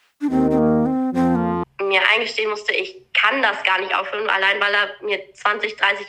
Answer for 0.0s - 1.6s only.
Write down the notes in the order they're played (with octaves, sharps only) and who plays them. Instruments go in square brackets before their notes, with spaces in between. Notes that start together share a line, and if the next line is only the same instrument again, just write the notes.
[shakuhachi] D4
[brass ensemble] D#2 D#3 [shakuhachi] C4
[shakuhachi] C4
A#3
C4
[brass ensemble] F2 F3 [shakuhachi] C4
[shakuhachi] A#3